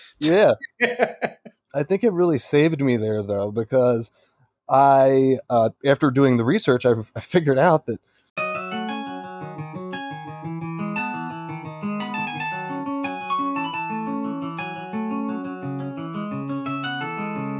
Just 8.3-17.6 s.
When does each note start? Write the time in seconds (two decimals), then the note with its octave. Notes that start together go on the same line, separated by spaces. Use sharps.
8.38 F#3 D#5
8.55 F#3 E5
8.72 A3 F#5
8.89 C#4 G#5
9.07 F#3
9.24 F#3
9.41 D#3
9.58 D#3
9.75 F#3
9.93 C#4 G#5
10.11 D#3
10.27 D#3
10.44 E3
10.61 E3
10.79 G#3
10.96 B3 A5
11.14 E3
11.30 E3
11.49 D#3
11.65 D#3
11.83 G#3
12.00 B3 B5
12.14 D#3 A5
12.27 G#5
12.35 D#3 A5
12.52 F#3
12.69 C#4
12.86 C#4
13.04 F#3 G#5
13.21 F#3
13.30 C#6
13.39 C#4
13.56 E3 A5
13.64 B5
13.73 E3 A5
13.90 A3
14.07 C#4
14.24 E3
14.42 E3
14.59 F#3 G#5
14.76 F#3
14.93 A3
15.11 C#4
15.29 F#3
15.45 F#3
15.63 C#3
15.80 C#4
15.97 E3
16.14 G#3
16.31 C#3
16.49 C#4
16.66 C#3 E5
16.83 B3 F#5
17.01 E3 A4
17.18 G#3
17.35 C#3